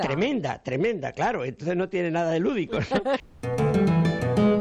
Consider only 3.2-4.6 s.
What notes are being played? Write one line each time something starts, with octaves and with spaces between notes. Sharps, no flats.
B2
D2
G3
E3
D5
B2
G#3